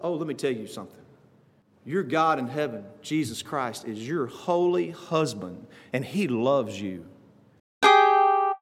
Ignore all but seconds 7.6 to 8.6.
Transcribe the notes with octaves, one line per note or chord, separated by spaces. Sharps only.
G4 G#4 G5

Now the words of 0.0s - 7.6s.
Oh, let me tell you something. Your God in heaven, Jesus Christ, is your holy husband, and He loves you.